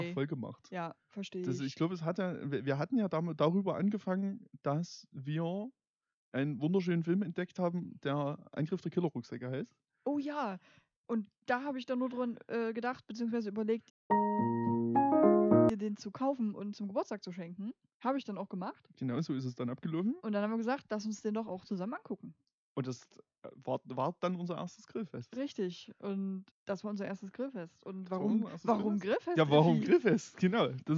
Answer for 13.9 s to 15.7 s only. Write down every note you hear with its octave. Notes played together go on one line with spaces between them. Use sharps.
G#3 A#5
A#2
A#2
C#4 G#5
D#4
G#3 F4
A#2 D#4